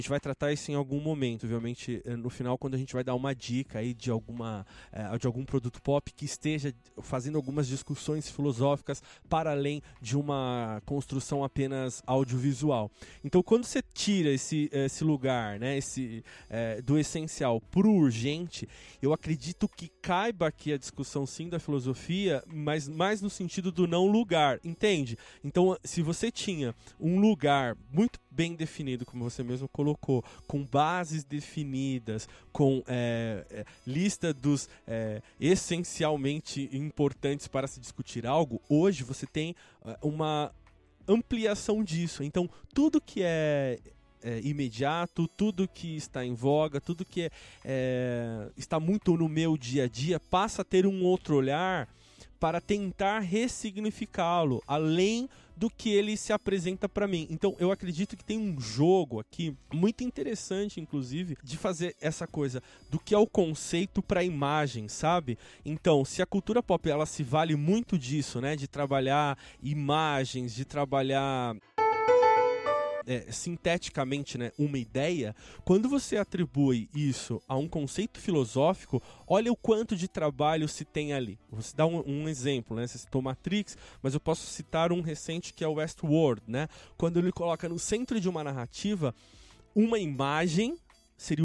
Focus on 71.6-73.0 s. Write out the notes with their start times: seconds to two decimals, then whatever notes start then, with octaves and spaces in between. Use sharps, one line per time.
71.78 A4
71.92 A4
72.08 B4
72.22 A4
72.37 B4
72.66 D5